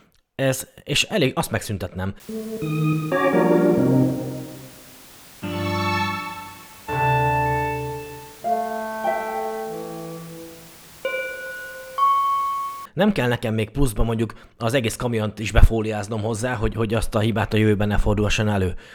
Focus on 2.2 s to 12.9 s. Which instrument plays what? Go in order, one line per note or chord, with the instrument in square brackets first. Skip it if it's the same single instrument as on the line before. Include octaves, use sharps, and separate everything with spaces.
[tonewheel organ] A3
D#3 D#6
C#4 F#4 C#5 G#5 A#5 D6
F3 G3 A#3 D4 F#4 A#4
C3 C4 D#4
[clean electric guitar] G2 F3 D4 [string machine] A5 C#6 E6
[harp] D2 C3 [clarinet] A5
[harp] C#7
[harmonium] A3 [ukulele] F5
[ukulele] E5 G5
[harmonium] E3
[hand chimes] C5
C#6